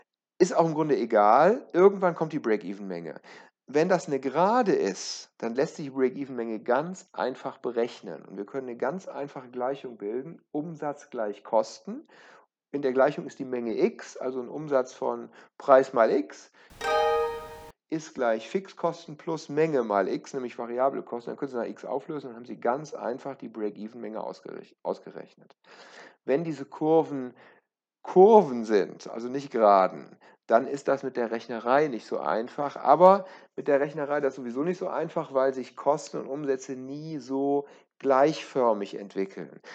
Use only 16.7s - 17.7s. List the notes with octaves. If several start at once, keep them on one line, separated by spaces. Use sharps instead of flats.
A#4 D#5 G5 G#5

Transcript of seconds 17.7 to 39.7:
ist gleich Fixkosten plus Menge mal x, nämlich variable Kosten. Dann können Sie nach x auflösen und haben Sie ganz einfach die Break-Even-Menge ausgerechnet. Wenn diese Kurven Kurven sind, also nicht geraden, dann ist das mit der Rechnerei nicht so einfach. Aber mit der Rechnerei das sowieso nicht so einfach, weil sich Kosten und Umsätze nie so gleichförmig entwickeln.